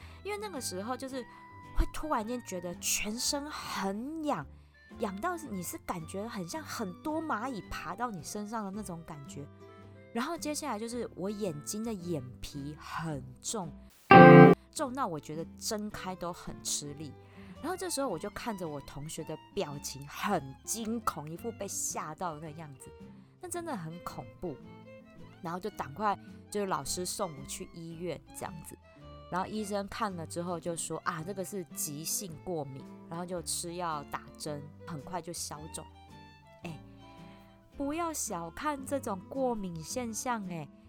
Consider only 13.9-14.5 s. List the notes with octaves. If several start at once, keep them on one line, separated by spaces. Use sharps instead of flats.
D3 F3 C4 G4